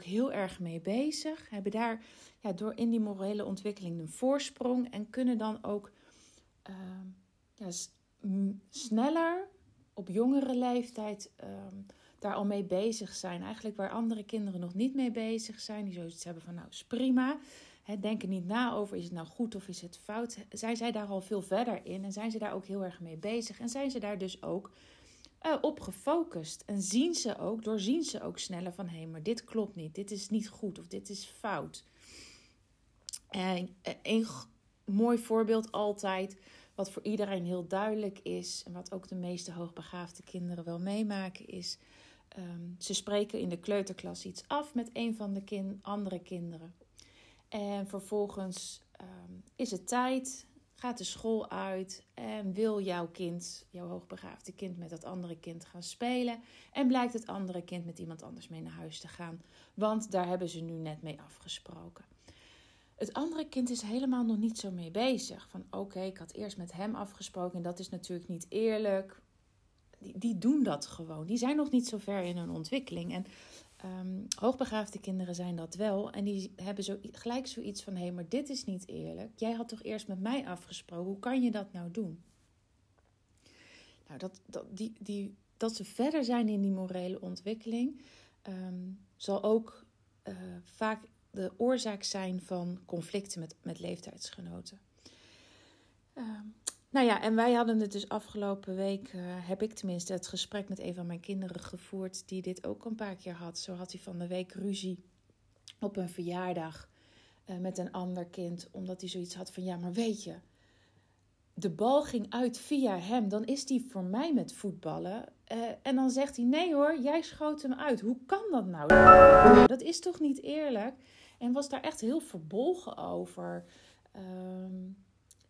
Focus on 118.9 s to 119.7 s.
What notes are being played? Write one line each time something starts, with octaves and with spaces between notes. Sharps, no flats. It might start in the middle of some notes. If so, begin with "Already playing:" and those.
Already playing: F#2 D3 A3 C#4 F#6
E6
G#3 B3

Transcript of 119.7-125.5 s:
Dat is toch niet eerlijk? En was daar echt heel verbolgen over. Um,